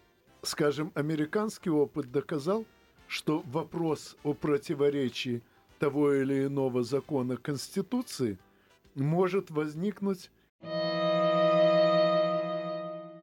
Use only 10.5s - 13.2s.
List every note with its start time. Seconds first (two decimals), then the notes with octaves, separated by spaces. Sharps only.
10.65 E3 F3 D#5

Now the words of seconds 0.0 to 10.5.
скажем, американский опыт доказал, что вопрос о противоречии того или иного закона Конституции– может возникнуть